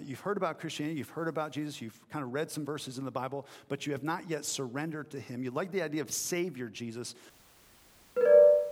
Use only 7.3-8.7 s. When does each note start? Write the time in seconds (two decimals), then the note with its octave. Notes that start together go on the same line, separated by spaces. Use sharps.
8.17 B4
8.21 A#4
8.26 D5